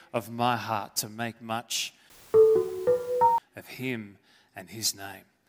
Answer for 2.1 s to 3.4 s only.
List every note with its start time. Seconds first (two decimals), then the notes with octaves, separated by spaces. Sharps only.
2.34 A4
2.55 F#4
2.87 B4
3.21 A#5